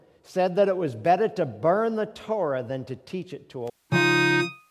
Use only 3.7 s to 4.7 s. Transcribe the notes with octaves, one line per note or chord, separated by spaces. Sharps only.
C#3 F3 D#4 F4 F5 D#6